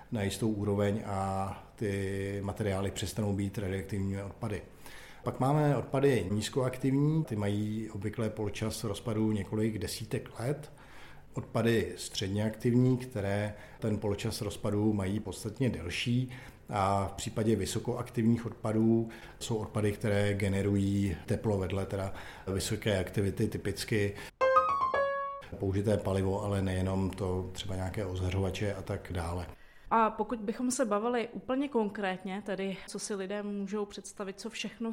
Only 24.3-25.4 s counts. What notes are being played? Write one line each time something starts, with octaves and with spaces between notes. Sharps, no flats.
C5 C6
D#6
C#6
C6
C#5 C#6